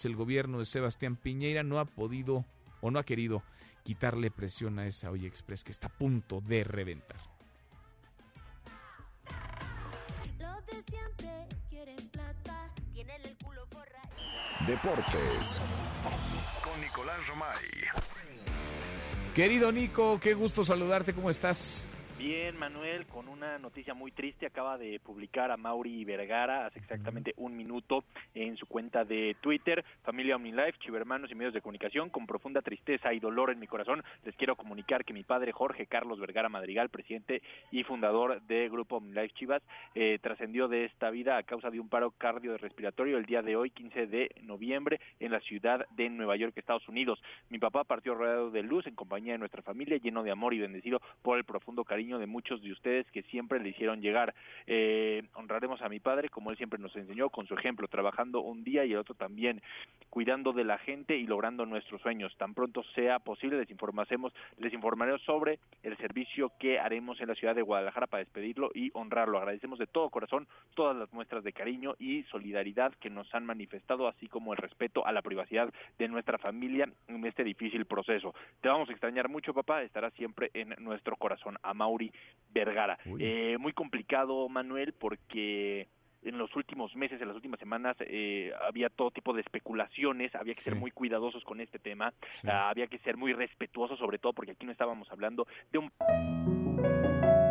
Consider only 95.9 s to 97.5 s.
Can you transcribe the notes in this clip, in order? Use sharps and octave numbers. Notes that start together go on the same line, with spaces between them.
E5
E2 D#5
E2
F#3
C#3
B4
E2 C#5
C#3 C#5
F#3 E5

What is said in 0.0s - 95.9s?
El gobierno de Sebastián Piñeira no ha podido o no ha querido quitarle presión a esa Oye Express que está a punto de reventar. Deportes con Nicolás Romay. Querido Nico, qué gusto saludarte, ¿cómo estás? Bien, Manuel, con una noticia muy triste, acaba de publicar a Mauri Vergara hace exactamente un minuto en su cuenta de Twitter, familia OmniLife, chivermanos y medios de comunicación, con profunda tristeza y dolor en mi corazón, les quiero comunicar que mi padre Jorge Carlos Vergara Madrigal, presidente y fundador de Grupo OmniLife Chivas, eh, trascendió de esta vida a causa de un paro cardiorrespiratorio el día de hoy, 15 de noviembre, en la ciudad de Nueva York, Estados Unidos. Mi papá partió rodeado de luz en compañía de nuestra familia, lleno de amor y bendecido por el profundo cariño de muchos de ustedes que siempre le hicieron llegar. Eh, honraremos a mi padre, como él siempre nos enseñó, con su ejemplo, trabajando un día y el otro también. cuidando de la gente y logrando nuestros sueños. Tan pronto sea posible les informaremos, les informaremos sobre el servicio que haremos en la ciudad de Guadalajara para despedirlo y honrarlo. Agradecemos de todo corazón todas las muestras de cariño y solidaridad que nos han manifestado, así como el respeto a la privacidad de nuestra familia en este difícil proceso. Te vamos a extrañar mucho, papá, estará siempre en nuestro corazón. A Mauri Vergara. Eh, muy complicado, Manuel, porque en los últimos meses, en las últimas semanas, eh, había todo tipo de especulaciones, había que ser muy cuidadosos con este tema, ah, había que ser muy respetuosos, sobre todo porque aquí no estábamos hablando de un